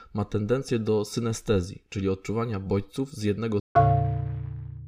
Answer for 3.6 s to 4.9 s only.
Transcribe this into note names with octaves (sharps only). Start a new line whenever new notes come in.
D#2 A2 C#3 F5